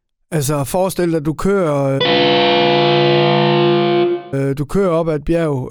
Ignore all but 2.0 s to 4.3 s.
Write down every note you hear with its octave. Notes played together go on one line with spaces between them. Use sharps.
F4 B4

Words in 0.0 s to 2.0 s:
Altså, forestil dig, at du kører,